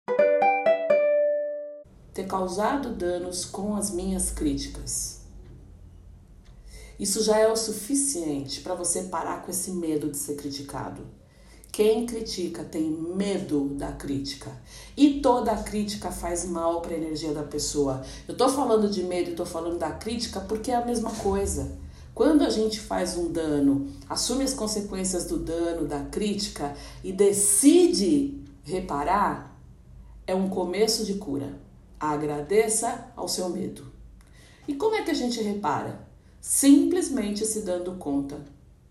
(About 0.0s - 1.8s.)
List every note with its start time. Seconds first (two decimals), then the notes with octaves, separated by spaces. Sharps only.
0.08 B4
0.18 D4 B4 D5
0.42 G5
0.66 E5
0.90 D5